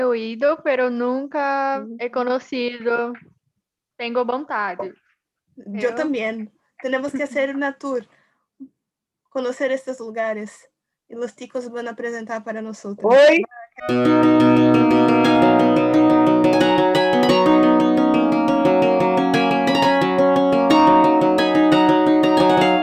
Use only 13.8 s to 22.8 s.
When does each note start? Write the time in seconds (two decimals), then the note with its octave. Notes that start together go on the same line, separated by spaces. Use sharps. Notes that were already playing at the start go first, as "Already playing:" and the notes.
Already playing: D#5 F#5
13.89 B2
14.05 D#4
14.23 D#4
14.40 B2
14.57 D#4
14.74 A#3
14.91 B2
15.08 A#3
15.24 D#4 F5 G#5
15.42 F#3
15.59 B3
15.76 F#3
15.94 D#4
16.10 F#3
16.27 F#3
16.44 F#3
16.53 G#5
16.60 F#3 F#5 A#5
16.78 F#3
16.95 F#3 G#5 B5
17.13 B3
17.23 B5
17.29 F#3 A#5 C#6
17.46 D#4
17.63 B3
17.80 D#4
17.97 C#4
18.14 A#3
18.32 A#3
18.48 C#4
18.65 F#3
18.82 A#3
19.00 F#3
19.17 C#4
19.34 A#3 G#5 B5
19.51 A#3
19.67 C#4 B5
19.75 A#5
19.82 C#4 G#5 B5
20.01 F#3
20.18 C#4
20.36 C#4
20.52 A#3
20.70 D#4 A#5 C#6
20.87 F#3
21.04 F#3
21.21 F#3
21.38 D#4 G#5 B5
21.55 D#4
21.72 F#3 F#5 A#5
21.89 F#3
22.06 D#4
22.23 F#3 A#5
22.37 F#3 G#5
22.49 F#5
22.57 F#3 F5